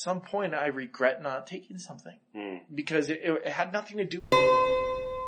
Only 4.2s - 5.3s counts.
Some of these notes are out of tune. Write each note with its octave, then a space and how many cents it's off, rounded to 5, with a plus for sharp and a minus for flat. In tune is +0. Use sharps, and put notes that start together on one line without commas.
C5 -30